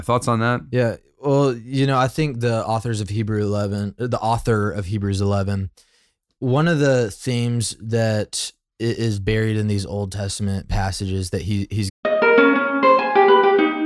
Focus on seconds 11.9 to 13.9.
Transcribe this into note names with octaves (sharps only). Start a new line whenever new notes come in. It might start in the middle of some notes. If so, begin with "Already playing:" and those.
D#5
A#4
C#4
C#4
C5
G#5
G4
B4
G4
D#4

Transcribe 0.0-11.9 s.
Thoughts on that? Yeah. Well, you know, I think the authors of Hebrew 11, the author of Hebrews 11, one of the themes that is buried in these Old Testament passages that he he's